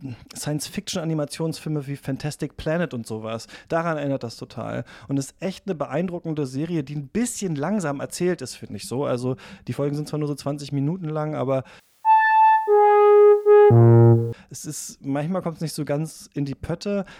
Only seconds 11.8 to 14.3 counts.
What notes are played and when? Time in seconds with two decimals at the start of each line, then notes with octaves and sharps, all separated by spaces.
12.04 A5
12.67 G#4
13.45 G#4
13.70 A#2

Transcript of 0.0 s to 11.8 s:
Science-Fiction-Animationsfilme wie Fantastic Planet und sowas. Daran erinnert das total. Und es ist echt eine beeindruckende Serie, die ein bisschen langsam erzählt ist, finde ich so. Also die Folgen sind zwar nur so 20 Minuten lang, aber